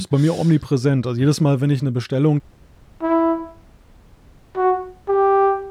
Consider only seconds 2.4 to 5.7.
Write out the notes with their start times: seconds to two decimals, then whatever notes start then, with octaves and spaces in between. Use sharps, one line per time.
3.02 E4
4.56 F#4
5.08 G4